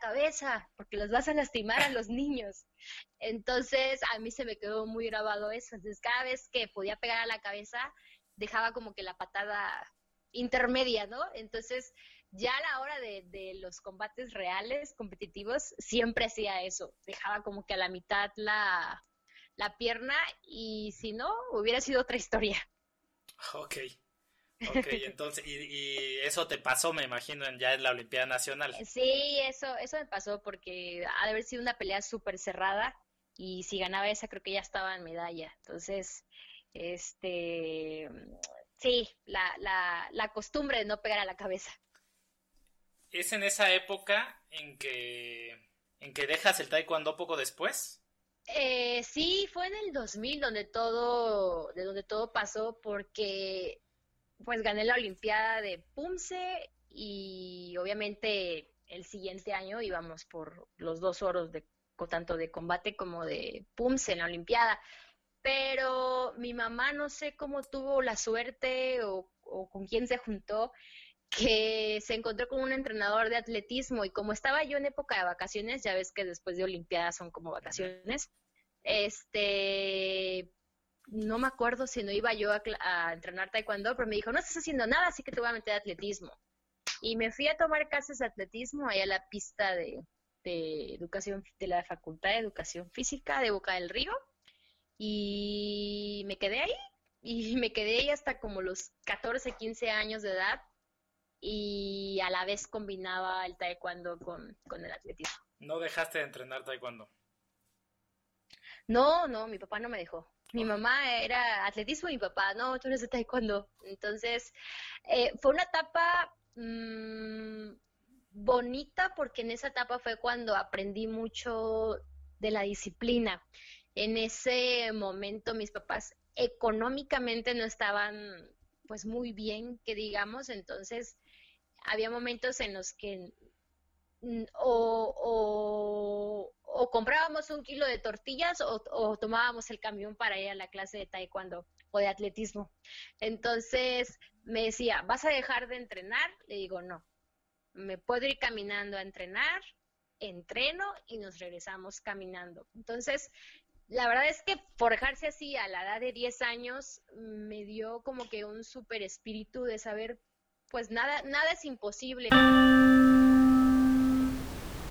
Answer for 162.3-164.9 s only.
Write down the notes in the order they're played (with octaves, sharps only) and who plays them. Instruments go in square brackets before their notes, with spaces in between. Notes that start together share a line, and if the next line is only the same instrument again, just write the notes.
[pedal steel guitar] C4 D5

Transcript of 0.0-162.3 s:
cabeza porque los vas a lastimar a los niños. Entonces, a mí se me quedó muy grabado eso. Entonces, cada vez que podía pegar a la cabeza, dejaba como que la patada intermedia, ¿no? Entonces, ya a la hora de, de los combates reales, competitivos, siempre hacía eso. Dejaba como que a la mitad la, la pierna y si no, hubiera sido otra historia. Ok. Ok, entonces, y, eso te pasó, me imagino, ya en la Olimpiada Nacional. Sí, eso, eso me pasó porque ha de haber sido una pelea súper cerrada y si ganaba esa creo que ya estaba en medalla. Entonces, este, sí, la, la, la costumbre de no pegar a la cabeza. ¿Es en esa época en que, en que dejas el taekwondo poco después? Eh, sí, fue en el 2000 donde todo, de donde todo pasó porque pues gané la Olimpiada de Pumse y obviamente el siguiente año íbamos por los dos oros de tanto de combate como de Pumse en la Olimpiada. Pero mi mamá no sé cómo tuvo la suerte o, con quién se juntó que se encontró con un entrenador de atletismo y como estaba yo en época de vacaciones, ya ves que después de Olimpiadas son como vacaciones, este, no me acuerdo si no iba yo a, entrenar taekwondo, pero me dijo, no estás haciendo nada, así que te voy a meter a atletismo. Y me fui a tomar clases de atletismo ahí a la pista de, educación, de la Facultad de Educación Física de Boca del Río. Y me quedé ahí, y me quedé ahí hasta como los 14, 15 años de edad. Y a la vez combinaba el taekwondo con, con el atletismo. ¿No dejaste de entrenar taekwondo? No, no, mi papá no me dejó. Mi mamá era atletismo y mi papá, no, tú eres de taekwondo. Entonces, eh, fue una etapa mm, bonita porque en esa etapa fue cuando aprendí mucho de la disciplina. En ese momento mis papás económicamente no estaban pues muy bien, que digamos, entonces había momentos en los que mm, o, o comprábamos un kilo de tortillas o, tomábamos el camión para ir a la clase de taekwondo o de atletismo. Entonces me decía, ¿vas a dejar de entrenar? Le digo, no, me puedo ir caminando a entrenar, entreno y nos regresamos caminando. Entonces, la verdad es que forjarse así a la edad de 10 años me dio como que un súper espíritu de saber, pues nada, nada es imposible.